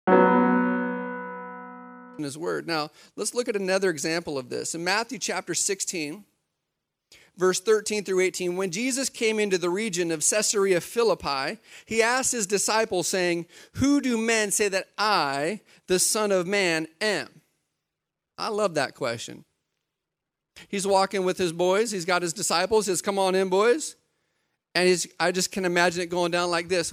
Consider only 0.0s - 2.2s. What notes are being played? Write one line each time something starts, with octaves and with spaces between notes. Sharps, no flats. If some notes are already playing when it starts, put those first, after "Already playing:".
F#3 B3